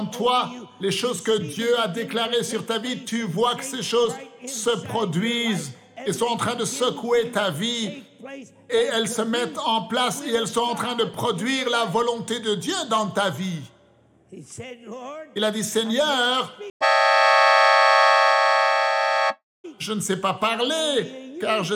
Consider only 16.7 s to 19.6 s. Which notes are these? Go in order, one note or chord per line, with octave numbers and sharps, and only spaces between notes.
C#5 D#5 E5 G5 A5 C#6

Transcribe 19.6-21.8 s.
je ne sais pas parler car je